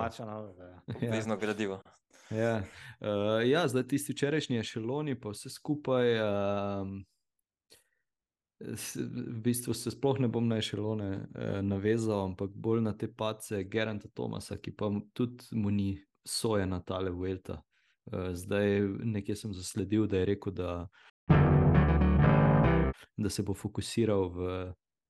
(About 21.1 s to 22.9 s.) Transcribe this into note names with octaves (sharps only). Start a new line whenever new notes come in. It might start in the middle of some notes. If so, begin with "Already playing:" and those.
F#1 E2 D3 E3
D2 D3 F#3
E3
F#3
A1 G2 D3
C2 C3 E3